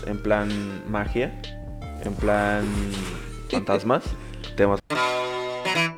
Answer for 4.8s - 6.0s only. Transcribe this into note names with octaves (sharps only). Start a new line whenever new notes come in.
D3
B2
F#3
E3